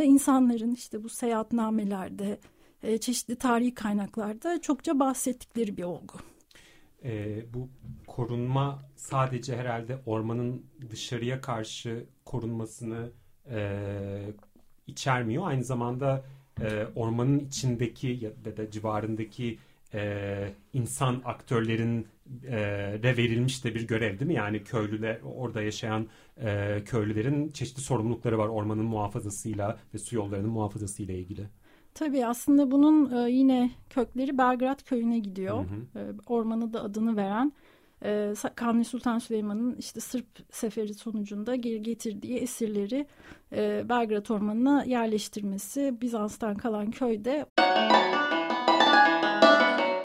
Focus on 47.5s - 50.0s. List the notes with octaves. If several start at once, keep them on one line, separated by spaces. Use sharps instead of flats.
F#3 F#5
A3
B5
F#3 A5
D4
E3
B3
E3 B5
A5
D4
G#5
E3
G#3
D4 E5
B3
F#3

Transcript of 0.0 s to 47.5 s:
insanların işte bu seyahatnamelerde, e, çeşitli tarihi kaynaklarda çokça bahsettikleri bir olgu. E, bu korunma sadece herhalde ormanın dışarıya karşı korunmasını e, içermiyor. Aynı zamanda e, ormanın içindeki ya da civarındaki e, insan aktörlerin e, de verilmiş de bir görev değil mi? Yani köylüler orada yaşayan e, köylülerin çeşitli sorumlulukları var ormanın muhafazasıyla ve su yollarının muhafazasıyla ilgili. Tabii aslında bunun e, yine kökleri Belgrad köyüne gidiyor. Hı hı. E, ormanı da adını veren e, Kanuni Sultan Süleyman'ın işte Sırp seferi sonucunda geri getirdiği esirleri e, Belgrad Ormanı'na yerleştirmesi, Bizans'tan kalan köyde